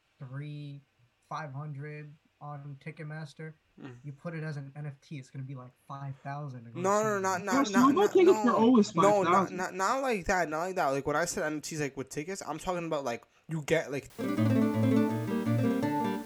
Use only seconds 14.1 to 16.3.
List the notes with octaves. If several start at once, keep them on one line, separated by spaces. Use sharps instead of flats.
A#3 C4
G3 D4
A2 D#4
D4
C4
A3
D4
A2
C4
A3
D4
A#2 D#4
G3 A#3
A#2 D4
C4
G3 A#3
C4
D3 D4
G3 A#3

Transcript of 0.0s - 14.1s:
three, five hundred on Ticketmaster. Mm. You put it as an NFT, it's gonna be like five thousand. No, no, not not not Bowl not tickets no. were always No, not, not not like that. Not like that. Like when I said NFTs, like with tickets, I'm talking about like you get like